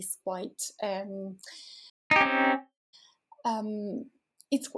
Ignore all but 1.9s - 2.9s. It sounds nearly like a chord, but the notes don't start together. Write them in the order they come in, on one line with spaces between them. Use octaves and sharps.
D#4 G4 C#4 C4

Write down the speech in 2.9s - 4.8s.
um, it's